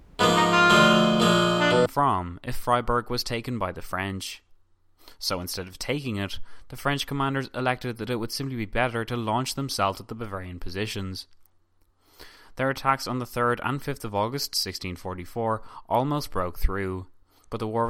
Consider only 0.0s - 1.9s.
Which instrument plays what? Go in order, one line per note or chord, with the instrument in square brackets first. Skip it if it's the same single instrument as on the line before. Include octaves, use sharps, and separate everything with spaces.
[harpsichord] G#2 F3 A#3 [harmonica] B3
[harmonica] D#4
F4
[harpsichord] D2 D3 F3 G#3
A#2 F3 G#3
[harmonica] D4
[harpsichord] B2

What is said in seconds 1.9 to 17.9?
from if Freiburg was taken by the French. So instead of taking it, the French commanders elected that it would simply be better to launch themselves at the Bavarian positions. Their attacks on the 3rd and 5th of August 1644 almost broke through, but the war of